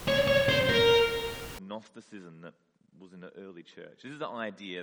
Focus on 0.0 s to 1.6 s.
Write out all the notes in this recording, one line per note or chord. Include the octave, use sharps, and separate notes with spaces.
C#5
C#5
C5
A#4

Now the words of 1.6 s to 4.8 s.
Gnosticism that was in the early church. This is the idea